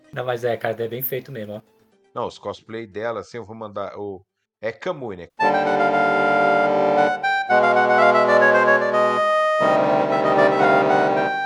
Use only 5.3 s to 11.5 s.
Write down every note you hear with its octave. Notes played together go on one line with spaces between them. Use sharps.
D#2 D3 G3 A5
G5
F#5
F5
F5
F#5
G5
B2 G#3 F#5
F5
F#5
F#5
E5
F5
E5
D5
C#5
C5
C#5
D5
D#5
D2 C3 D#3 G3
E5
D#5
D5
E5
F#5
F5
F#5
G5